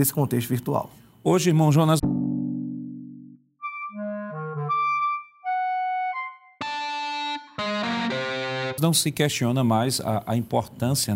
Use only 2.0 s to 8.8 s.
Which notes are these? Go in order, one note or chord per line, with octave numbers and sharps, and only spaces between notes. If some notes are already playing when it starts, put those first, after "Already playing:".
C#3 F#3 B3 D4
D6
G#3
D#3
D3
D6
F#5
C6
D4 A5
G#3
F#3 A#3
G4 C5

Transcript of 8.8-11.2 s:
não se questiona mais a, a importância